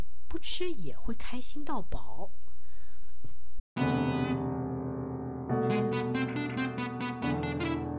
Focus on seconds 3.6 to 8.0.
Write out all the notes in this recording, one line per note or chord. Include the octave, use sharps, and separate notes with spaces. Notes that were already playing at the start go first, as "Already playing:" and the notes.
E1 D2 C3 B3
C2 B2 A3
G#3
B3
C4
D4
C4
B3
B3
E1 E2 D3 B3
D4
F4
E4